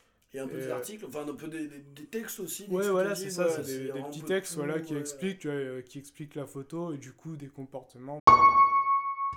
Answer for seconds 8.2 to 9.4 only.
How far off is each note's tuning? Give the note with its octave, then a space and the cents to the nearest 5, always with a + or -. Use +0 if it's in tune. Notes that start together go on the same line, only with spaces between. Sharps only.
C#6 -15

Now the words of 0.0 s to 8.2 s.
y a un peu Et, des euh, articles, enfin un peu des, des, des textes aussi. Ouais, des voilà, explicatifs, c'est ça, ouais, c'est des, petits textes tout, voilà, qui ouais. expliquent, tu vois, euh, qui expliquent la photo et du coup des comportements.